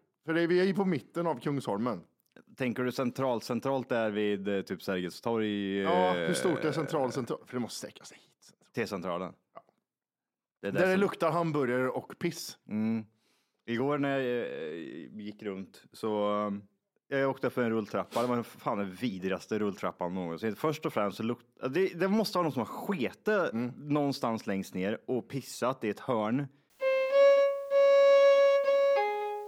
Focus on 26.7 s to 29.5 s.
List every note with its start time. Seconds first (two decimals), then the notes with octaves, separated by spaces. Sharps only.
26.81 C5
27.12 C#5
27.73 C#5
28.66 C#5
28.96 G#4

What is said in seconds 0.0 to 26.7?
För det är, vi är ju på mitten av Kungsholmen. Tänker du centralt? Centralt är vid eh, typ Sergels torg? Ja, eh, hur stort är central central? För det måste sträcka sig hit. T-centralen. Det är Där det luktar hamburgare och piss. Igår när jag eh, gick runt så jag åkte för en rulltrappa. Det var fan den vidrigaste rulltrappan någonsin. Först och främst så luktade det, det måste vara någon som har sketet någonstans längst ner och pissat i ett hörn.